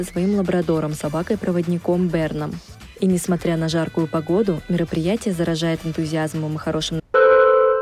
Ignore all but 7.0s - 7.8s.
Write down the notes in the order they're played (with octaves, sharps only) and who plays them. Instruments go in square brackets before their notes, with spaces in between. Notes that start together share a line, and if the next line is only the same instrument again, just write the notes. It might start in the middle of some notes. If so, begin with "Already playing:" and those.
[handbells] A4 B4 C5 E6 F#6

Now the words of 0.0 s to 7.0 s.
своим лабрадором, собакой-проводником Берном. И несмотря на жаркую погоду, мероприятие заражает энтузиазмом и хорошим